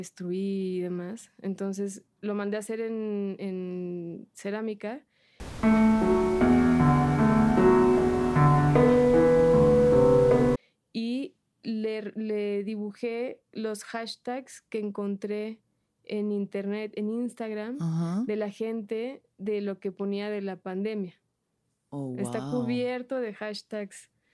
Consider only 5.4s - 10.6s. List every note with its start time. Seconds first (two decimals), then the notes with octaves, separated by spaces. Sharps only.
5.63 A3
6.01 F#3
6.41 E2
6.80 D3
7.19 A3
7.57 F#3
7.97 E2
8.36 D3
8.75 B3
9.14 E3
9.53 D2
9.92 C3
10.31 B3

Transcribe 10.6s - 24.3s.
y le, dibujé los hashtags que encontré en internet, en Instagram, de la gente de lo que ponía de la pandemia. Oh, Está cubierto de hashtags